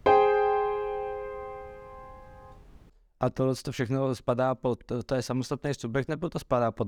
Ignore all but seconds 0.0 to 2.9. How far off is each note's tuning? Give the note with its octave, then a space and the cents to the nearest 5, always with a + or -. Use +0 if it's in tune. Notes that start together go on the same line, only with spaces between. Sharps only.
G#4 +0 C5 +0 G5 +0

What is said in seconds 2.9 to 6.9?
A tohle to všechno spadá pod, to, to je samostatný subjekt, nebo to spadá pod